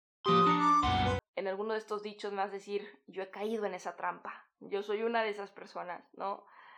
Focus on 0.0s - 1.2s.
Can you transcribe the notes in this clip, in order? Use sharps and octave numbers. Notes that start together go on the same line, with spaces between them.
F3 A#3 G4 C6 D#6
D4 A#5 C#7
D6
C2 F#2 A#2 B3 F#5 C6
B4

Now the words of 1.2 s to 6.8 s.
en alguno de estos dichos me vas a decir, yo he caído en esa trampa, yo soy una de esas personas, ¿no?